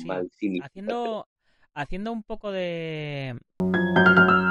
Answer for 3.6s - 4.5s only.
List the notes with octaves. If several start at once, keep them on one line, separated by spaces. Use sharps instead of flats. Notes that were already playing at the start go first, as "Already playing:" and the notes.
Already playing: F#2
F3 G#6
F#2 G6
F6
F#2 F6
E6